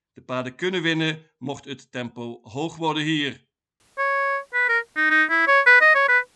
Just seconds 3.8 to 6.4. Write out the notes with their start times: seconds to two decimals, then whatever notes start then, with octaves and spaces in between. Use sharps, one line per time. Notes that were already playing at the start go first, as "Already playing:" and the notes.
3.98 C#5
4.54 B4
4.69 A#4
4.97 D#4
5.10 D#4
5.30 E4
5.47 C#5
5.66 B4
5.81 D#5
5.95 C#5
6.09 B4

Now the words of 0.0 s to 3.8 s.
De paarden kunnen winnen, mocht het tempo hoog worden hier.